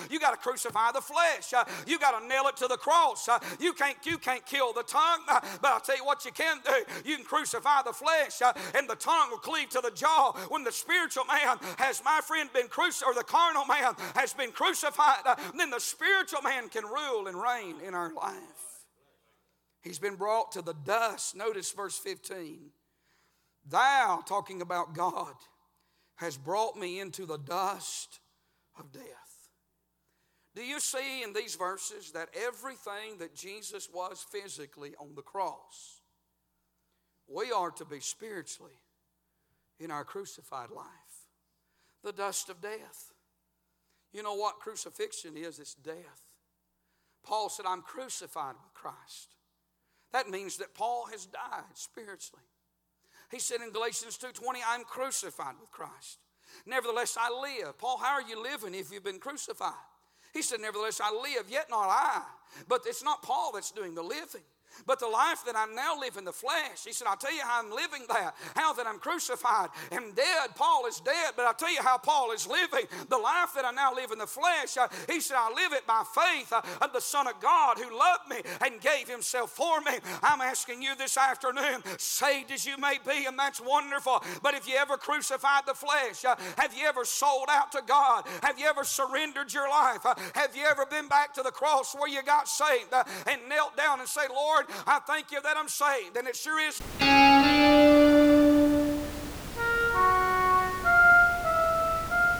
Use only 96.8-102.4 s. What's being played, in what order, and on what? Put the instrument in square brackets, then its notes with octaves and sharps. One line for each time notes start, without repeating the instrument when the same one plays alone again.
[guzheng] E3 G#4 [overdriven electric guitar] C#4
[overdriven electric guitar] D4 [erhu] D5
[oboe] A#4
F#4
F5
E5
F5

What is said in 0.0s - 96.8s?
You got to crucify the flesh. Uh, you got to nail it to the cross. Uh, you can't you can't kill the tongue, uh, but I'll tell you what you can do. You can crucify the flesh, uh, and the tongue will cleave to the jaw. When the spiritual man has, my friend, been crucified, or the carnal man has been crucified, uh, then the spiritual man can rule and reign in our life. He's been brought to the dust. Notice verse 15. Thou, talking about God, has brought me into the dust of death. Do you see in these verses that everything that Jesus was physically on the cross, we are to be spiritually in our crucified life the dust of death. You know what crucifixion is? It's death. Paul said, I'm crucified with Christ. That means that Paul has died spiritually. He said in Galatians 2:20, I'm crucified with Christ. Nevertheless, I live. Paul, how are you living if you've been crucified? He said, Nevertheless, I live, yet not I. But it's not Paul that's doing the living. But the life that I now live in the flesh, he said, I'll tell you how I'm living that. How that I'm crucified and dead. Paul is dead, but I'll tell you how Paul is living. The life that I now live in the flesh, uh, he said, I live it by faith uh, of the Son of God who loved me and gave himself for me. I'm asking you this afternoon, saved as you may be, and that's wonderful. But if you ever crucified the flesh, uh, have you ever sold out to God? Have you ever surrendered your life? Uh, have you ever been back to the cross where you got saved uh, and knelt down and say, Lord, I thank you that I'm saved, and it sure is